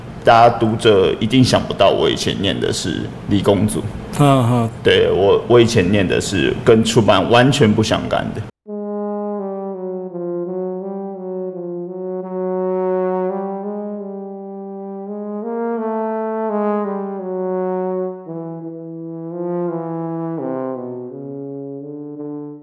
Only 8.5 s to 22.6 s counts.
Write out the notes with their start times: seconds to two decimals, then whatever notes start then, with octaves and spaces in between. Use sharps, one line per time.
8.68 G#3
9.39 G3
9.75 F#3
10.11 F3
10.46 F#3
10.81 G3
11.17 F#3
11.53 F3
11.87 F#3
12.23 F#3
13.30 G3
13.65 G#3
14.01 G3
15.08 G#3
15.43 A#3
15.78 A3
16.50 G#3
16.85 G3
17.20 F#3
18.27 E3
18.63 E3
19.33 F3
19.69 E3
20.40 C3
20.75 B2
21.10 C#3
21.81 D3
22.17 D3